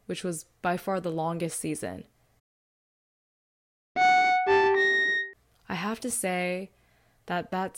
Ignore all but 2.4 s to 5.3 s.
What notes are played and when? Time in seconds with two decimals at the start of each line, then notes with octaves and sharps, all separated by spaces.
3.98 F#5
4.48 G4 A5
4.77 A#6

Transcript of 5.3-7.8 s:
I have to say that that